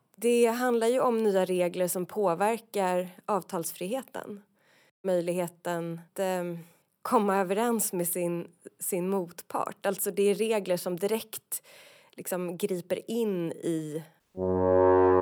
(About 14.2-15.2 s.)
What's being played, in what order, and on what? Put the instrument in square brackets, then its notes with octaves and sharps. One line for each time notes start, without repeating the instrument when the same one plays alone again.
[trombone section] F#2 F#3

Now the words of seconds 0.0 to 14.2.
Det handlar ju om nya regler som påverkar avtalsfriheten. Möjligheten att eh, komma överens med sin, sin motpart. Alltså det är regler som direkt liksom griper in i